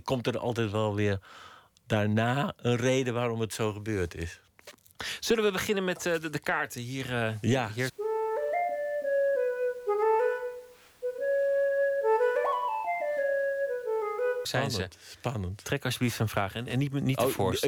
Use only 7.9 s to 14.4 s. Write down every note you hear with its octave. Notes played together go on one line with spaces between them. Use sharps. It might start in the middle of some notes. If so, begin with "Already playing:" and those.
G#4
A4
D5
F5
D5
C#5
B4
G#4
G#4
A4
B4
B4
B4
C#5
A4
B4
D5
C#6
B5
A5
F5
D5
C#5
B4
A4
G#4
B4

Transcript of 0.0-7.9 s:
komt er altijd wel weer daarna een reden waarom het zo gebeurd is. Zullen we beginnen met eh, de, de kaarten? Hier, eh, Ja, hier